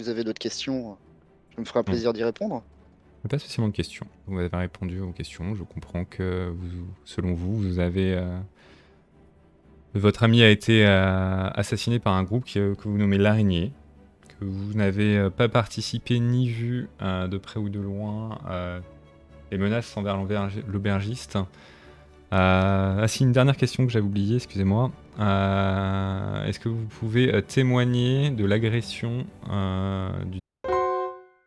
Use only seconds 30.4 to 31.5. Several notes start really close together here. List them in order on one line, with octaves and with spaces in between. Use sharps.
C5 F#4 C6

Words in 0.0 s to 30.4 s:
vous avez d'autres questions, je me ferai un plaisir d'y répondre. Pas spécialement de questions. Vous avez répondu aux questions. Je comprends que vous, selon vous, vous avez. Euh, votre ami a été euh, assassiné par un groupe qui- que vous nommez l'araignée. Que vous n'avez euh, pas participé ni vu euh, de près ou de loin euh, les menaces envers l'aubergi- l'aubergiste. Euh, ah, si, une dernière question que j'avais oubliée, excusez-moi. Euh, Est-ce que vous pouvez euh, témoigner de l'agression euh, du